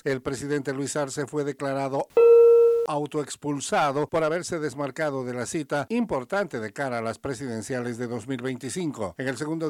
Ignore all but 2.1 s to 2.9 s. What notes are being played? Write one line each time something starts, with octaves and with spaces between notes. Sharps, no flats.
A#4